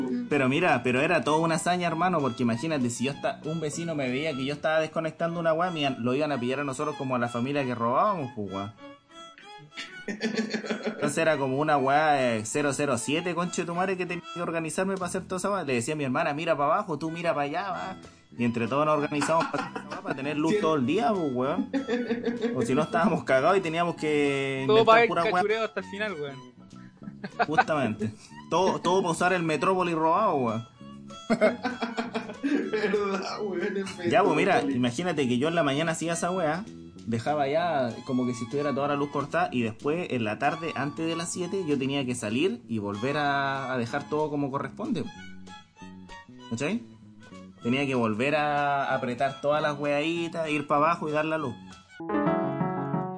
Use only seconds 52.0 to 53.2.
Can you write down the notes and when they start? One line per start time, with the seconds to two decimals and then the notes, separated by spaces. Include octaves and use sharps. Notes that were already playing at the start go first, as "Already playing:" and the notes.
Already playing: E3
52.09 G#3 D4
52.26 F#3 E4
52.43 C#3
52.60 F#3
52.77 C#3
52.93 F#3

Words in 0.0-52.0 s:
Pero mira, pero era toda una hazaña, hermano, porque imagínate, si yo está, un vecino me veía que yo estaba desconectando una weá, lo iban a pillar a nosotros como a la familia que robábamos, pues weá. Entonces era como una weá eh, 007, conche tu madre, que tenía que organizarme para hacer toda esa weá. Le decía a mi hermana, mira para abajo, tú mira para allá, va. Y entre todos nos organizamos para, hacer esa weá, para tener luz Sí. todo el día, pues weón. O si no estábamos cagados y teníamos que Todo para el pura cachureo hasta el final, weón. Justamente. Todo, todo para usar el Metrópoli robado, weón. Verdad, weón. el Ya, pues mira, imagínate que yo en la mañana hacía esa weá, dejaba ya como que si estuviera toda la luz cortada y después en la tarde, antes de las 7, yo tenía que salir y volver a, a dejar todo como corresponde. ¿Cachai? Tenía que volver a apretar todas las weaditas, ir para abajo y dar la luz.